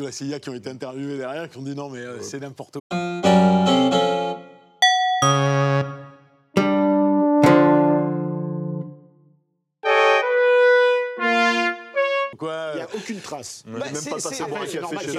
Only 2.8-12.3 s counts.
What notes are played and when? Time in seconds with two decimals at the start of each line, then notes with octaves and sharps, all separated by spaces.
2.91 F3
3.23 F#2 G3 C#4 A#4 D5 A5
3.66 C3 C4 C#4 A4
3.91 F3 C#4 A4
4.82 F#5
5.22 C#3 D#6
6.57 G3 D4
7.43 D3 F3
9.85 G4 A4 C#5 D#5 G5 G#5
10.23 B4
11.19 A#3 F4
11.95 C#5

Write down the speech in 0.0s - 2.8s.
la CIA qui ont été interviewés derrière qui ont dit non mais euh, c'est n'importe